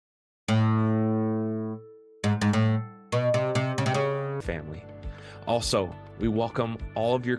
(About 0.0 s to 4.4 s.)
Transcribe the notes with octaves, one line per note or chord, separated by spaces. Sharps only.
A2
G#2
G#2
A2
B2
C3
C3
C#3
C3
C#3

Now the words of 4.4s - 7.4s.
family. Also, we welcome all of your